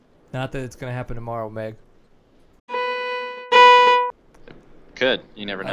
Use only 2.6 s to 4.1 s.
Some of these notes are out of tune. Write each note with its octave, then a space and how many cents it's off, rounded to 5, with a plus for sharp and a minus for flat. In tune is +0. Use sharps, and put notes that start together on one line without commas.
B4 +10
B4 -5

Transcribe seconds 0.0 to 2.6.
not that it's gonna happen tomorrow, Meg.